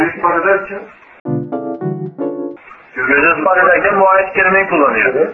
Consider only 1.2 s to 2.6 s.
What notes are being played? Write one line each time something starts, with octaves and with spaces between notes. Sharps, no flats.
B2 D3 G#3 B3 D4 F4
C4 E4 G#4 A4 D5 F5
D3 E3 G3 F#4
C#4 D4 F4 A4 B4 C#5